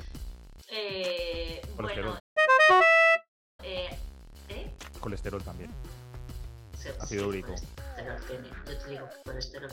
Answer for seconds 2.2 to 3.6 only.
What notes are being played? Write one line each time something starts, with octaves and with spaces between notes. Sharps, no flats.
D#5
C5
D#5
F#4
E5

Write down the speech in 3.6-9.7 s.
eh, ¿eh? colesterol también. Ácido úrico. Yo te digo que colesterol